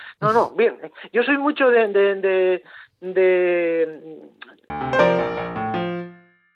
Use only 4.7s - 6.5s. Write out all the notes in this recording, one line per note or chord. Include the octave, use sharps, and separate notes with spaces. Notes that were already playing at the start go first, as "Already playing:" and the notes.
Already playing: D2
C3
C5
F3 A#4 D5
A#1
A#1
A2
F3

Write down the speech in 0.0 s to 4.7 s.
No, no, bien, eh, yo soy mucho de, de, de